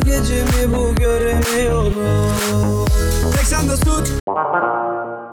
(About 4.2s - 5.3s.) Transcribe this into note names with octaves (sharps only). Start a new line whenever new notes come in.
G2
D#3
D3
F3
A#2